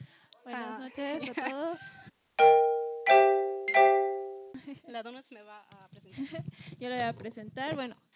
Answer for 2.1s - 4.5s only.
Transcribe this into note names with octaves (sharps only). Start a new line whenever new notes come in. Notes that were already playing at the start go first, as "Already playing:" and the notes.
A#4 D#5 G5
G4 C5 E5 G5 B6
C7
G4 C5 E5 G5 B6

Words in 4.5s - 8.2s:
La Donos me va a presentar. Yo le voy a presentar. Bueno,